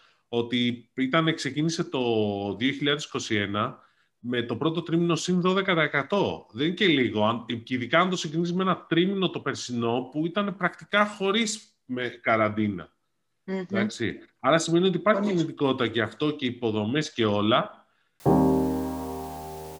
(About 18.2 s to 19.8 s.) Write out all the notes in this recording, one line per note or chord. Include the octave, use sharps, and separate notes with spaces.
D#2 D#3 G3 C4 D#4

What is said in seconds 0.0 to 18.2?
ότι ήταν, ξεκίνησε το 2021 με το πρώτο τρίμηνο συν 12%. Δεν είναι και λίγο. Και ειδικά αν το συγκρίνεις με ένα τρίμηνο το περσινό που ήταν πρακτικά χωρίς με καραντίνα. Mm-hmm. Άρα σημαίνει ότι υπάρχει κινητικότητα και αυτό και υποδομές και όλα.